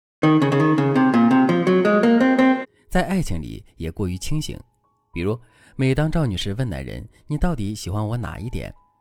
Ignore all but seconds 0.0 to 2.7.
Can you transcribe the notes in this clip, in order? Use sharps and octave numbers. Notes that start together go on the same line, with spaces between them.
D#3
C#3
C#3
D#3
C#3
C3
A#2
C3
F3
F#3
G#3
A#3
C4
C4